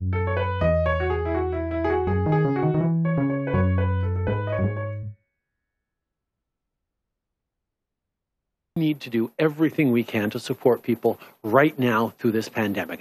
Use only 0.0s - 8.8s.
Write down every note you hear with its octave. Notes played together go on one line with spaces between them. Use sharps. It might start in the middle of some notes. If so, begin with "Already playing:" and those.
Already playing: F#2
A4
C#5
B4
E2 D#5
C#5
F#4
G#4
E4
F#4
E4
E4
G#4
F#4
F#2 G#4
D#3
G#4
C#3
F#4
D#3
D#3
E3
C#5
C#3
C#5
B4
F#2 C#5
B4
A4
A4
G#2 B4
D#5
C#5
F#2
G#2
C#5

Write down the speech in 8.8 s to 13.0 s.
need to do everything we can to support people right now through this pandemic.